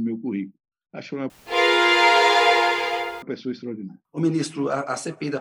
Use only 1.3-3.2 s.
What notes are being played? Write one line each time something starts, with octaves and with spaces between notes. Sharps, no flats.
F4 G#4 A#4 B4 F5